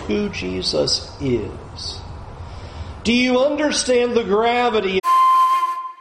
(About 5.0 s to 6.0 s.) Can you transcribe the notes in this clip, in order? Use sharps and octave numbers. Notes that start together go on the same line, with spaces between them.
C6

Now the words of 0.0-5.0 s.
who Jesus is? Do you understand the gravity